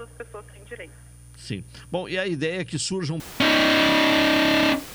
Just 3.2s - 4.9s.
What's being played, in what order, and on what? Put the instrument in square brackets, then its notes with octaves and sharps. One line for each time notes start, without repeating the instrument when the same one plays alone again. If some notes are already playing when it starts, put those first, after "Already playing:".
[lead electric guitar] C#4 D#4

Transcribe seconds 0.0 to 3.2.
as pessoas têm direito. Sim. Bom, e a ideia é que surjam